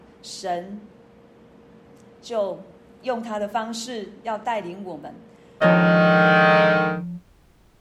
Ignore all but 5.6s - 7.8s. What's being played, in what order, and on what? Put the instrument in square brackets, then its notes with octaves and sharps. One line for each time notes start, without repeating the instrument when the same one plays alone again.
[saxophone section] G#2 D3 D#3 [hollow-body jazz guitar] F3 C#5 D#5